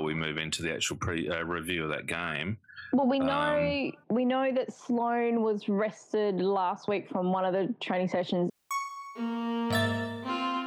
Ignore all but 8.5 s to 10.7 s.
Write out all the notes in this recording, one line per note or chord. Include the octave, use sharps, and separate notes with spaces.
C#6
A#3
G#2 E5 A6
C4 F4